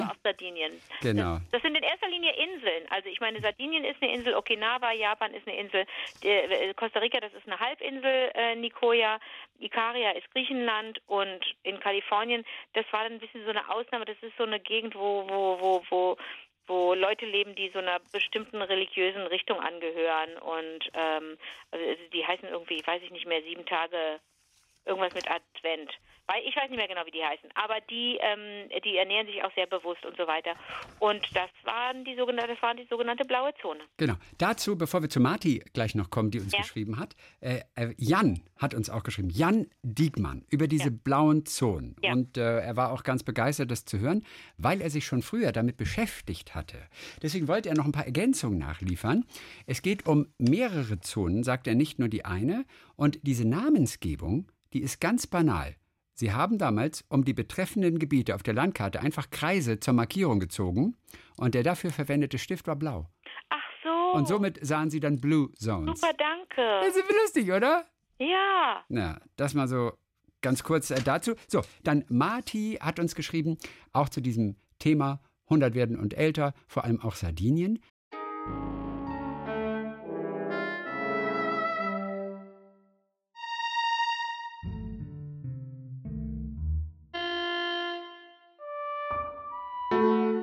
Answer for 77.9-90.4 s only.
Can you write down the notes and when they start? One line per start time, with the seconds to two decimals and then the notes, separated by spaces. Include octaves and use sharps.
78.12 D#4 G#4 A#4
78.46 G#1 F#3 C#4
79.07 D2 A5 A#5
79.45 A3
80.03 G#1 E3 G3
80.50 F4
80.86 C2 A2 C#3 E5
81.77 G3
83.33 A#5
84.63 G#1 F2 F#3 A3
85.00 D3
85.44 C3
86.05 C2 D#3 A3
86.57 D#2
87.14 F4
88.61 D5
89.11 D6
89.52 B5
89.91 A3 F#4 A4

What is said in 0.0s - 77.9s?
war auf Sardinien. Genau. Das, das, sind in erster Linie Inseln. Also ich meine, Sardinien ist eine Insel, Okinawa, Japan ist eine Insel, äh, Costa Rica, das ist eine Halbinsel, äh, Nicoya, Ikaria ist Griechenland und in Kalifornien, das war dann ein bisschen so eine Ausnahme, das ist so eine Gegend, wo, wo, wo, wo wo Leute leben, die so einer bestimmten religiösen Richtung angehören und ähm, also die heißen irgendwie, weiß ich nicht mehr, sieben Tage irgendwas mit Advent. Weil ich weiß nicht mehr genau, wie die heißen, aber die, ähm, die ernähren sich auch sehr bewusst und so weiter. Und das waren die sogenannte, das waren die sogenannte blaue Zone. Genau. Dazu, bevor wir zu Marti gleich noch kommen, die uns ja. geschrieben hat, äh, äh, Jan hat uns auch geschrieben, Jan Diegmann über diese ja. blauen Zonen. Ja. Und äh, er war auch ganz begeistert, das zu hören, weil er sich schon früher damit beschäftigt hatte. Deswegen wollte er noch ein paar Ergänzungen nachliefern. Es geht um mehrere Zonen, sagt er nicht nur die eine. Und diese Namensgebung, die ist ganz banal. Sie haben damals um die betreffenden Gebiete auf der Landkarte einfach Kreise zur Markierung gezogen und der dafür verwendete Stift war blau. Ach so. Und somit sahen sie dann Blue Zones. Super, danke. Das ist lustig, oder? Ja. Na, das mal so ganz kurz äh, dazu. So, dann Marti hat uns geschrieben, auch zu diesem Thema 100 werden und älter, vor allem auch Sardinien.